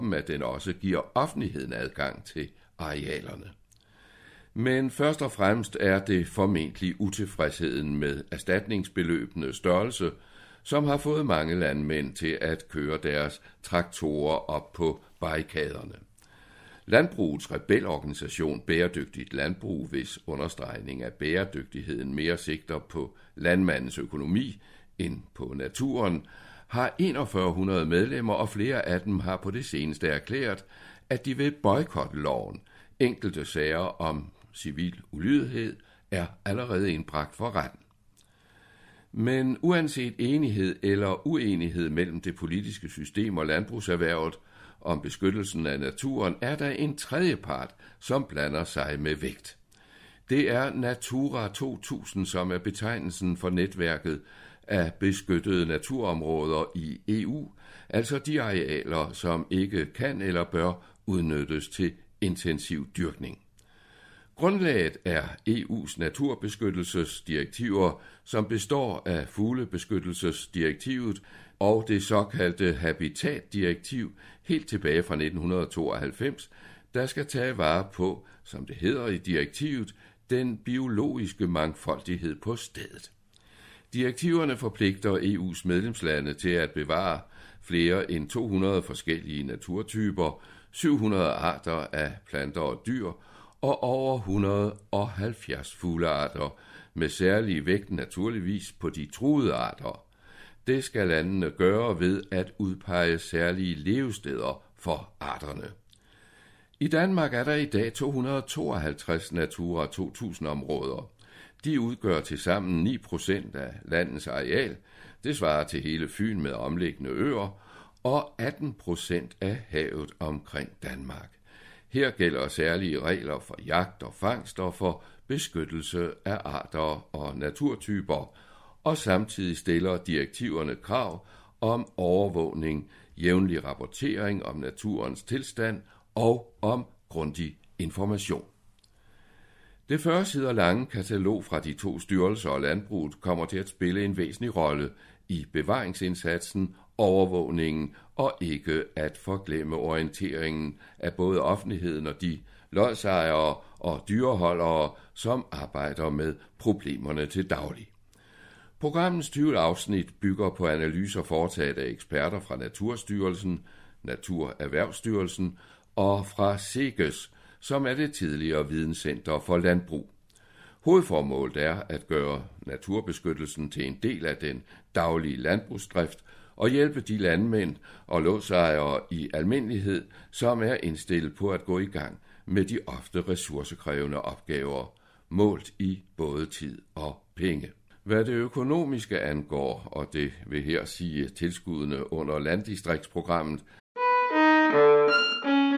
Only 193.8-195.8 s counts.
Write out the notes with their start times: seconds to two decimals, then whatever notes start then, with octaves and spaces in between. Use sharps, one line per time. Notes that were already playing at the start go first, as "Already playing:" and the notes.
193.98 B4
194.32 D#4
194.73 D3
195.10 F6
195.44 C#4